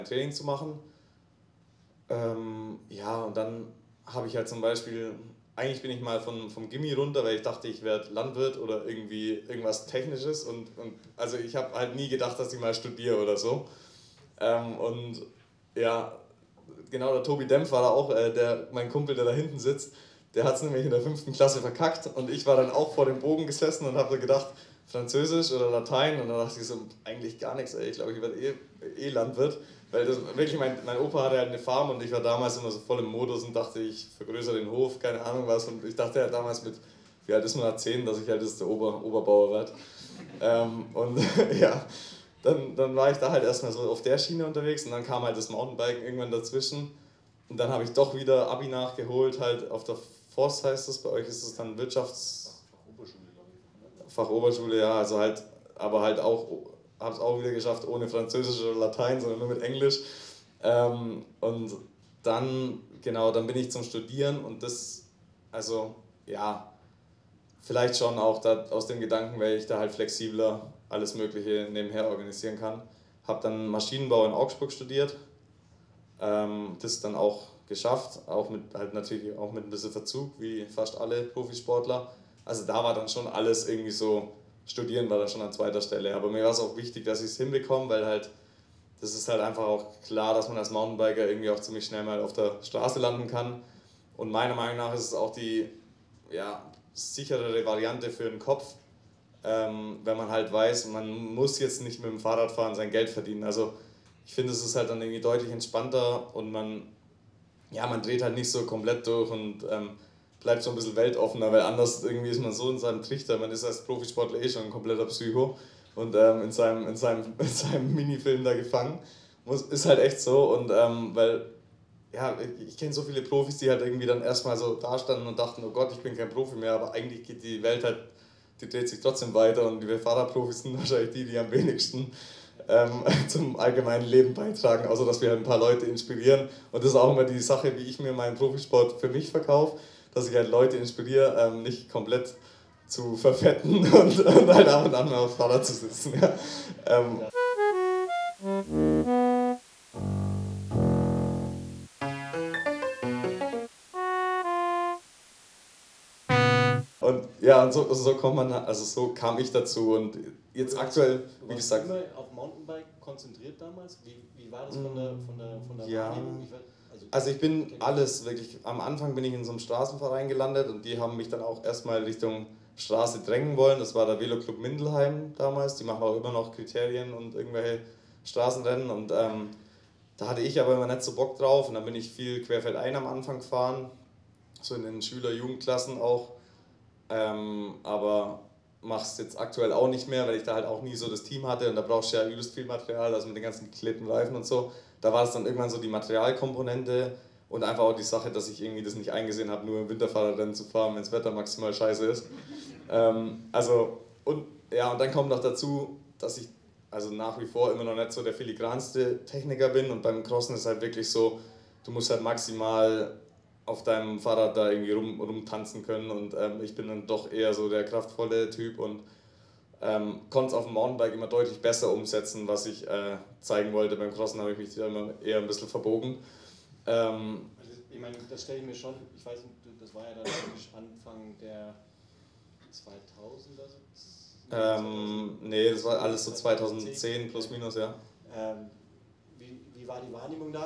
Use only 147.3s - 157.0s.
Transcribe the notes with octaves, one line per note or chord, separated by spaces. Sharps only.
B4
G#4
F#4
F5
G3
D#2
B3
G1
F1
C#3
E3
A6
D4
C5
B2
F#3
C#4
A#3
F#4
F4
A#2 C#3 B3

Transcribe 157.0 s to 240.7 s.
Und ja, und so, so kommt man, also so kam ich dazu und jetzt aktuell, wie gesagt. immer auf Mountainbike konzentriert damals? Wie, wie war das von der, von der, von der ja. Also, also ich bin alles wirklich, am Anfang bin ich in so einem Straßenverein gelandet und die haben mich dann auch erstmal Richtung Straße drängen wollen. Das war der Veloclub Mindelheim damals, die machen auch immer noch Kriterien und irgendwelche Straßenrennen und ähm, da hatte ich aber immer nicht so Bock drauf und dann bin ich viel querfeldein am Anfang gefahren, so in den Schüler-Jugendklassen auch. Ähm, aber mache es jetzt aktuell auch nicht mehr, weil ich da halt auch nie so das Team hatte und da brauchst du ja übelst viel Material, also mit den ganzen geklebten Reifen und so. Da war es dann irgendwann so die Materialkomponente Und einfach auch die Sache, dass ich irgendwie das nicht eingesehen habe, nur im Winterfahrradrennen zu fahren, wenn das Wetter maximal scheiße ist. Ähm, also, und ja, und dann kommt noch dazu, dass ich also nach wie vor immer noch nicht so der filigranste Techniker bin und beim Crossen ist halt wirklich so, du musst halt maximal auf deinem Fahrrad da irgendwie rum, rumtanzen können und ähm, ich bin dann doch eher so der kraftvolle Typ und ähm, konnte es auf dem Mountainbike immer deutlich besser umsetzen, was ich äh, zeigen wollte. Beim Crossen habe ich mich da immer eher ein bisschen verbogen. Ähm, also ich meine, das stelle ich mir schon, ich weiß nicht, das war ja dann Anfang der 2000er. Ähm, nee, das war alles so 2010 plus minus, ja. Ähm, wie, wie war die Wahrnehmung da?